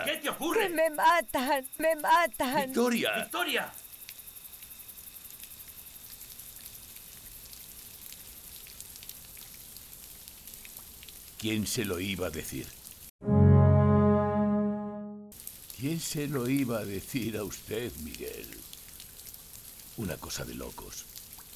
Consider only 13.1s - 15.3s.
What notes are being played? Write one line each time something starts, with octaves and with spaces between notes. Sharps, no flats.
F#2 C#3 G#3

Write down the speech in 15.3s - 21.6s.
¿Quién se lo iba a decir a usted, Miguel? Una cosa de locos.